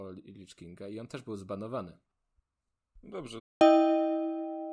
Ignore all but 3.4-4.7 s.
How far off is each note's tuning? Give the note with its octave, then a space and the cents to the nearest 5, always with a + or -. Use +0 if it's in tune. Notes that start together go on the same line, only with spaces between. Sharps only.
E4 -20 D#5 -15 G5 +0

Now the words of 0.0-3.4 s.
o Lich Kinga i on też był zbanowany. Dobrze,